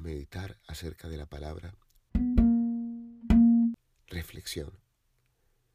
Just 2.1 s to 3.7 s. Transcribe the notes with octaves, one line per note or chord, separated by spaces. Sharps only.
B3
A#3
A#3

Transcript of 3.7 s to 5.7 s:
reflexión.